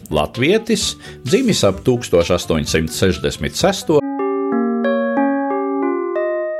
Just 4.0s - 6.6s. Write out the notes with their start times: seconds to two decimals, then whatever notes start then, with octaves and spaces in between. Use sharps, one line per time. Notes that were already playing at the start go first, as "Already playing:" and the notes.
Already playing: C#4
4.19 G4
4.52 A#3
4.84 C#5
5.17 C#4
5.50 G4
5.83 F4
6.16 D#5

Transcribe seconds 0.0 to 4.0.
latvietis, dzimis ap 1866.